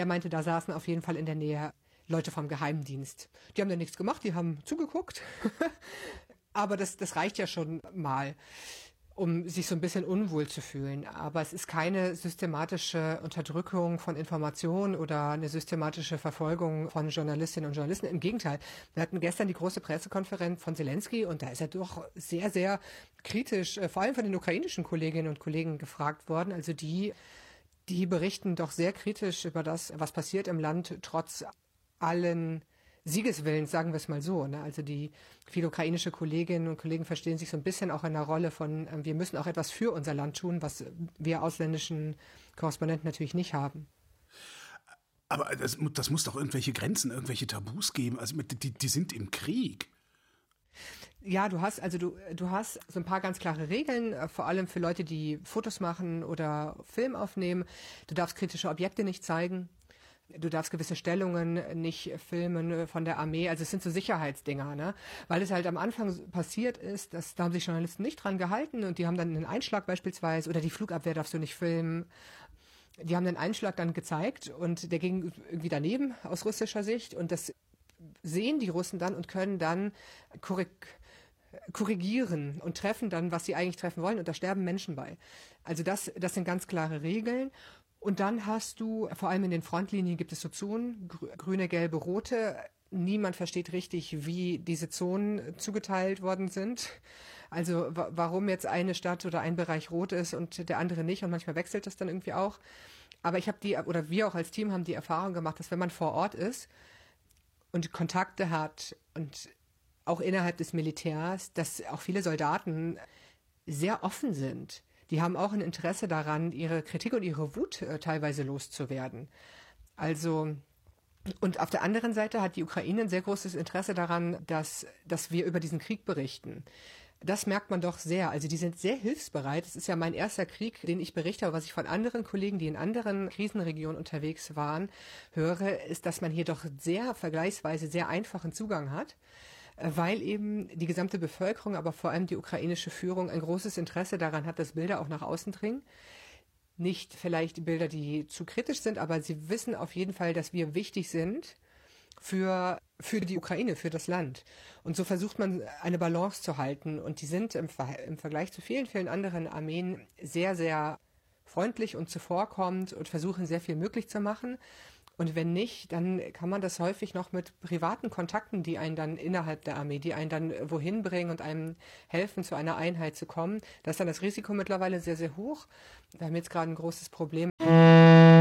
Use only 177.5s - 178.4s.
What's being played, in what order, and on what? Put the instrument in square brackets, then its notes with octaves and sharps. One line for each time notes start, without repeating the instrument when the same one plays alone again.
[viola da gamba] E3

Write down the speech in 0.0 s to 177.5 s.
der meinte, da saßen auf jeden Fall in der Nähe Leute vom Geheimdienst. Die haben da nichts gemacht, die haben zugeguckt. Aber das, das reicht ja schon mal, um sich so ein bisschen unwohl zu fühlen. Aber es ist keine systematische Unterdrückung von Informationen oder eine systematische Verfolgung von Journalistinnen und Journalisten. Im Gegenteil. Wir hatten gestern die große Pressekonferenz von Zelensky und da ist er doch sehr, sehr kritisch, äh, vor allem von den ukrainischen Kolleginnen und Kollegen gefragt worden. Also die, die berichten doch sehr kritisch über das, was passiert im Land, trotz allen Siegeswillens, sagen wir es mal so. Ne? Also die viele ukrainische Kolleginnen und Kollegen verstehen sich so ein bisschen auch in der Rolle von, äh, wir müssen auch etwas für unser Land tun, was wir ausländischen Korrespondenten natürlich nicht haben. Aber das, das muss doch irgendwelche Grenzen, irgendwelche Tabus geben. Also die, die sind im Krieg. Ja, du hast also du du hast so ein paar ganz klare Regeln, äh, vor allem für Leute, die Fotos machen oder Film aufnehmen. Du darfst kritische Objekte nicht zeigen. Du darfst gewisse Stellungen nicht filmen äh, von der Armee. Also es sind so Sicherheitsdinger, ne? Weil es halt am Anfang passiert ist, dass da haben sich Journalisten nicht dran gehalten und die haben dann einen Einschlag beispielsweise oder die Flugabwehr darfst du nicht filmen. Die haben den Einschlag dann gezeigt und der ging irgendwie daneben aus russischer Sicht und das sehen die Russen dann und können dann korrigieren und treffen dann, was sie eigentlich treffen wollen. Und da sterben Menschen bei. Also das, das sind ganz klare Regeln. Und dann hast du, vor allem in den Frontlinien gibt es so Zonen, grüne, gelbe, rote. Niemand versteht richtig, wie diese Zonen zugeteilt worden sind. Also warum jetzt eine Stadt oder ein Bereich rot ist und der andere nicht. Und manchmal wechselt das dann irgendwie auch. Aber ich habe die, oder wir auch als Team haben die Erfahrung gemacht, dass wenn man vor Ort ist, und Kontakte hat und auch innerhalb des Militärs, dass auch viele Soldaten sehr offen sind. Die haben auch ein Interesse daran, ihre Kritik und ihre Wut äh, teilweise loszuwerden. Also und auf der anderen Seite hat die Ukraine ein sehr großes Interesse daran, dass, dass wir über diesen Krieg berichten. Das merkt man doch sehr. Also die sind sehr hilfsbereit. Es ist ja mein erster Krieg, den ich berichte, aber was ich von anderen Kollegen, die in anderen Krisenregionen unterwegs waren, höre, ist, dass man hier doch sehr vergleichsweise sehr einfachen Zugang hat weil eben die gesamte Bevölkerung, aber vor allem die ukrainische Führung ein großes Interesse daran hat, dass Bilder auch nach außen dringen. Nicht vielleicht Bilder, die zu kritisch sind, aber sie wissen auf jeden Fall, dass wir wichtig sind für, für die Ukraine, für das Land. Und so versucht man eine Balance zu halten. Und die sind im, Ver im Vergleich zu vielen, vielen anderen Armeen sehr, sehr freundlich und zuvorkommend und versuchen sehr viel möglich zu machen. Und wenn nicht, dann kann man das häufig noch mit privaten Kontakten, die einen dann innerhalb der Armee, die einen dann wohin bringen und einem helfen, zu einer Einheit zu kommen. Da ist dann das Risiko mittlerweile sehr, sehr hoch. Wir haben jetzt gerade ein großes Problem